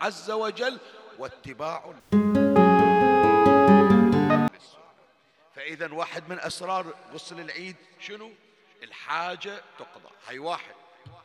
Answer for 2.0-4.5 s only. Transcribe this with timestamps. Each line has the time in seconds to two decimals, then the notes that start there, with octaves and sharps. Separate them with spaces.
2.12 G#3
2.35 C#4
2.56 F#3 G#4
2.79 A3
3.01 C4
3.23 E4
3.46 C#4
3.67 G3
3.90 A#3
4.12 D3
4.30 D#5